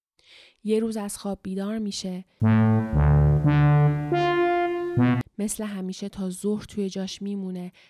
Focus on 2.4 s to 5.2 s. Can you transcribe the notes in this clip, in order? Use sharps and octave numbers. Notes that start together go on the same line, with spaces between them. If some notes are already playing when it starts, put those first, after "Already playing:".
A2
D2
D3
F4
B2